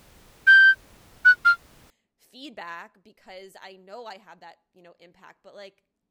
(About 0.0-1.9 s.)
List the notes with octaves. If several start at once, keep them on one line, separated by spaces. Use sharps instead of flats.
G6
F#6
F6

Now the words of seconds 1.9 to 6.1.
feedback because I know I have that, you know, impact, but like